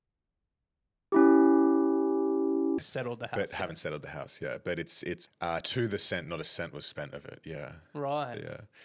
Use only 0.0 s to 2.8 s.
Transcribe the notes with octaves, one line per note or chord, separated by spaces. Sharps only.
C#4 E4 G4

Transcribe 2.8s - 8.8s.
settled the house. But yet. haven't settled the house, yeah. But it's it's uh, to the cent, not a cent was spent of it. Yeah, Right. yeah.